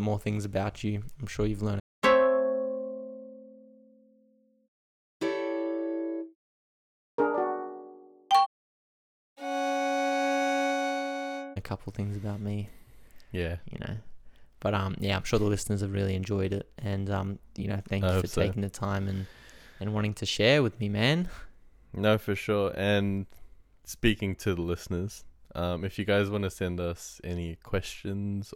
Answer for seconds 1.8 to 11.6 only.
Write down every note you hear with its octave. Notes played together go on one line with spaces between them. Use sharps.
A3 C4 C#5 E5
E4 G4 A4 C#5 D5
D4 G#4 A#4
F#4 D5
G5 C#6
C#4 F#5